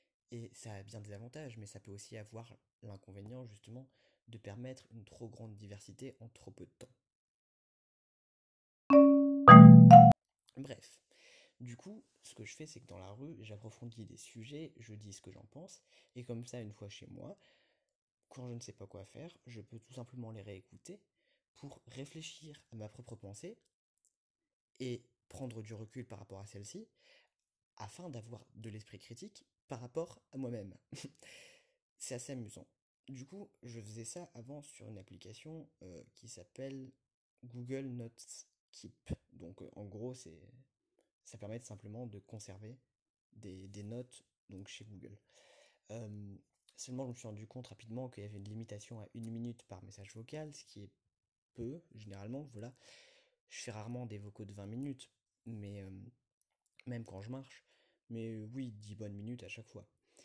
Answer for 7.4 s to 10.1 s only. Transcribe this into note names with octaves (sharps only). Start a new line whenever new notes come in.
C#4 D5
B2 E3 G3 A3
F5 F#5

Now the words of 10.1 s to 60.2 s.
Bref, du coup, ce que je fais, c'est que dans la rue, j'approfondis des sujets, je dis ce que j'en pense, et comme ça, une fois chez moi, quand je ne sais pas quoi faire, je peux tout simplement les réécouter pour réfléchir à ma propre pensée et prendre du recul par rapport à celle-ci, afin d'avoir de l'esprit critique par rapport à moi-même. c'est assez amusant. Du coup, je faisais ça avant sur une application euh, qui s'appelle Google Notes Keep. Donc, euh, en gros, c'est ça permet simplement de conserver des, notes donc chez Google. Seulement, je me suis rendu compte rapidement qu'il y avait une limitation à une minute par message vocal, ce qui est peu, généralement. Voilà, je fais rarement des vocaux de 20 minutes, mais même quand je marche. Mais oui, 10 bonnes minutes à chaque fois.